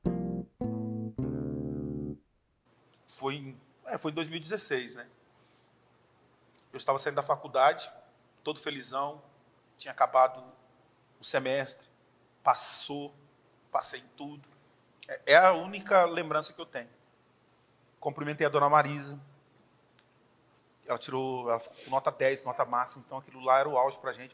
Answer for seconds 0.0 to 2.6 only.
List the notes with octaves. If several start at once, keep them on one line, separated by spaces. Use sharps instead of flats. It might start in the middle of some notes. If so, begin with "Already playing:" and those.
C2 F3 G3 A#3
A2 B3
D2 C3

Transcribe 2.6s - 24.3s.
Foi em, é, foi em 2016, né? Eu estava saindo da faculdade, todo felizão, tinha acabado o semestre, passou, passei em tudo. É, é a única lembrança que eu tenho. Cumprimentei a dona Marisa. Ela tirou ela nota 10, nota máxima, então aquilo lá era o auge pra gente,